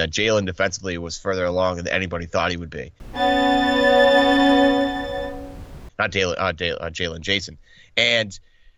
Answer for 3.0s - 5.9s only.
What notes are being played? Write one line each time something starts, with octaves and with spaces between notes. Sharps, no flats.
B3 C#4 A6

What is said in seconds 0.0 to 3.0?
that Jaylen defensively was further along than anybody thought he would be.